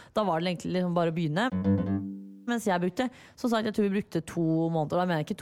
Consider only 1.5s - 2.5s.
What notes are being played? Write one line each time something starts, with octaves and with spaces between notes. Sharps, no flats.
F#2
G2
F2
G2